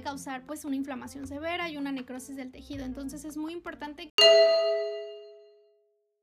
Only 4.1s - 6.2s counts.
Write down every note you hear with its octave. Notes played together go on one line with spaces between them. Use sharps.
G#4 E5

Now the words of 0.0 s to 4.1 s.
causar pues una inflamación severa y una necrosis del tejido. Entonces es muy importante